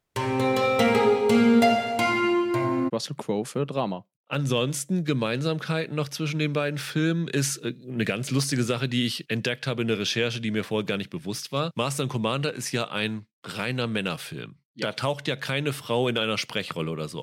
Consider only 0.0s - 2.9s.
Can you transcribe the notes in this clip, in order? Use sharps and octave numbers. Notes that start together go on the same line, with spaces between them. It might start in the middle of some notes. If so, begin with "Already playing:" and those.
C3
C4
C4
A#3
G#4
A#3
F5
F4
C3